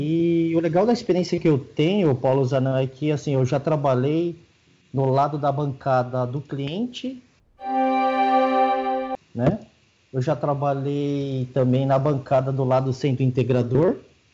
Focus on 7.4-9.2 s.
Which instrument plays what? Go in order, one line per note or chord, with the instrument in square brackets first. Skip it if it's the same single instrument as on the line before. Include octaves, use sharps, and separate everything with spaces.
[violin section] C4 G4 D5 G5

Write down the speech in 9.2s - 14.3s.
né? Eu já trabalhei também na bancada do lado centro integrador,